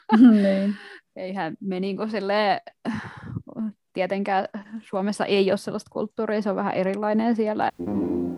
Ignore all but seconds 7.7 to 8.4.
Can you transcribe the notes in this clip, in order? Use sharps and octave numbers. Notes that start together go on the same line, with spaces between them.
F2
G#2
G2
F2